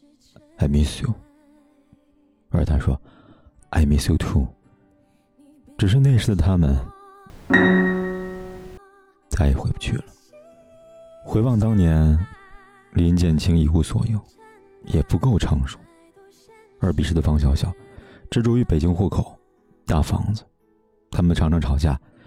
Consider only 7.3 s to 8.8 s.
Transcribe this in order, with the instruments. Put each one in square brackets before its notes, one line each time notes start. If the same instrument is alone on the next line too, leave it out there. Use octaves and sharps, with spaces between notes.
[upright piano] F#3 A#6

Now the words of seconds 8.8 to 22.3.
再也回不去了。回望当年，林建清一无所有，也不够成熟；而彼时的方小小，执着于北京户口、大房子。他们常常吵架，